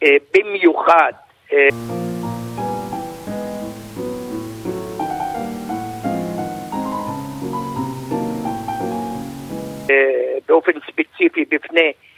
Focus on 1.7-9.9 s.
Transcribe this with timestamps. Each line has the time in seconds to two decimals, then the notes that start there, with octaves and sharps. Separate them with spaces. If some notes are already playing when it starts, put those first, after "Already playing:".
Already playing: A#2
1.89 F3 A#3
2.23 A#2 A#5
2.57 G3 B3 G#5
2.92 E3 G5
3.27 G#3 B3
3.61 A2
3.96 F#3 B3
4.30 A2
4.65 F#3 A3
4.99 D#3 G5
5.10 F#5
5.20 G5
5.34 G3 A#3 F5
5.69 A2 F#5
6.03 F3 G#3 C4 F5
6.38 D#3 F#5
6.72 G#3 C4 A#5
6.85 C6
6.92 B5
6.99 A#5
7.07 C#3 A5
7.41 F#3 A#3
7.53 B5
7.76 C3 A#5
8.11 D#3 F#3 A#3 A5
8.45 A2 G5
8.68 G5
8.80 F#3 A#3
8.91 G#5
9.14 C#3
9.49 E3 G#3